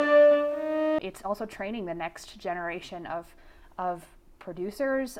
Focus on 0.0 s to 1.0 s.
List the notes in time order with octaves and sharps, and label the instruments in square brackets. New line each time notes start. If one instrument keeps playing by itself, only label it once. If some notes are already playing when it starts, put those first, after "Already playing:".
Already playing: [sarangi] D4 [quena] D5
[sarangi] D#4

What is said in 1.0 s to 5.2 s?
it's also training the next generation of of producers,